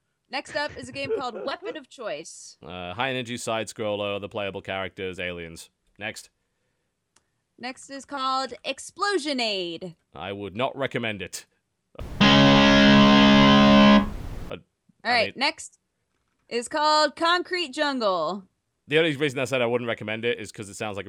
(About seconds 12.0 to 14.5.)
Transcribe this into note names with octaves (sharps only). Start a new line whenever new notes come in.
G#3 C#4